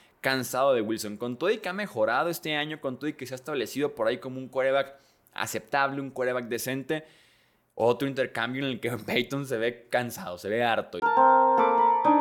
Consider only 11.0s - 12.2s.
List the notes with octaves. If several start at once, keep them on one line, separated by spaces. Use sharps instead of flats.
A#4 A5
C4
A#3 A4 B5 D6
B5
D4 D#4 D5 G#5